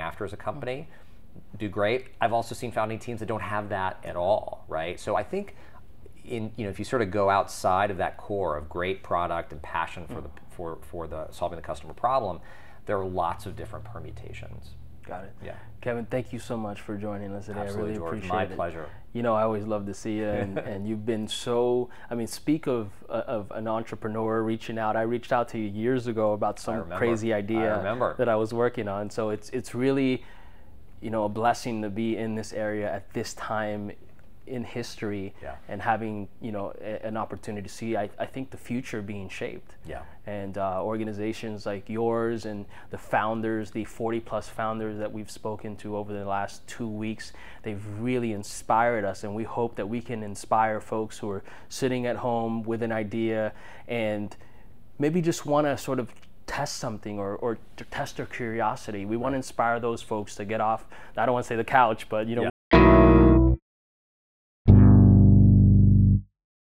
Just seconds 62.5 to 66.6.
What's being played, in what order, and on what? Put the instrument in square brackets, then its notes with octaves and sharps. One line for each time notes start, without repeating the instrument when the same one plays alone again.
[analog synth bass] B1 [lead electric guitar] A2 D#3 [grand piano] F#3 A#3 E5 [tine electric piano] E4
[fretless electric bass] G1 G2 B2